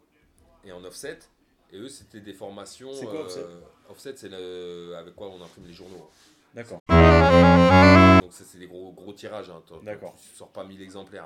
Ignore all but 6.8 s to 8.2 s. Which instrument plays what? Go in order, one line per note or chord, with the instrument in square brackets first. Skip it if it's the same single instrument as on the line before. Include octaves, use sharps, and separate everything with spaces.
[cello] E2 [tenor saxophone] E4
[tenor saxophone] D#4
D4
C#4
[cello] F2 [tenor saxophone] C4
[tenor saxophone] C#4
C4
[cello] F#2 [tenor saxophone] C#4
[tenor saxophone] D4
E4